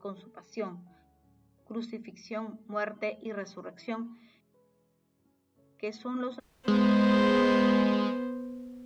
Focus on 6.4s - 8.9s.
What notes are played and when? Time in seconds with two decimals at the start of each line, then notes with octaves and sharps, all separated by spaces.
6.68 G#3 B3 C5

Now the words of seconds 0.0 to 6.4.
con su pasión, crucifixión, muerte y resurrección que son los